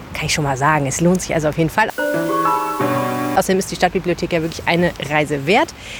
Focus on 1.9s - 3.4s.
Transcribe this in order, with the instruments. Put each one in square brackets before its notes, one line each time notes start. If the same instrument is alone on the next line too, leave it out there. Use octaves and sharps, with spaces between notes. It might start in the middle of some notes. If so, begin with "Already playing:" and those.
[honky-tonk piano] D4 [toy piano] C5 A#5
[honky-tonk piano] E3
[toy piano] G4 G#4 C#6
[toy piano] D#4 B5 [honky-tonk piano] C#6 E6
[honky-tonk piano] G2 B2 C#4 [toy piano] G4